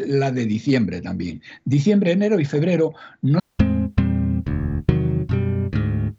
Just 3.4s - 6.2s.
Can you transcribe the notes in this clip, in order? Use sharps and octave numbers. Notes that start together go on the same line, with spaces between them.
E2 A2 G#3 C4
E2 A#2 G3 C4
E1 D2
E2 C3 D#3 F#3
F#2 B2 G3
D2 G#2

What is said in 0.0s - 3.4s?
la de diciembre también. Diciembre, enero y febrero no